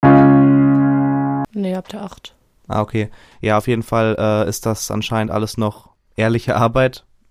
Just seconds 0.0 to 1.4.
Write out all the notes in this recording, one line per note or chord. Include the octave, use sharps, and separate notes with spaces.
C#3 G#3 C#4 F4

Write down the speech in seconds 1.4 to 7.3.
nee, habt ihr acht. Ah, okay. Ja, auf jeden Fall äh, ist das anscheinend alles noch ehrliche Arbeit.